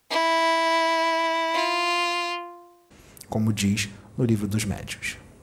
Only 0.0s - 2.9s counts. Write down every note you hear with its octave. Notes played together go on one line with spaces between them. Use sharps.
E4
F4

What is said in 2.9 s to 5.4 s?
como diz no livro dos médios.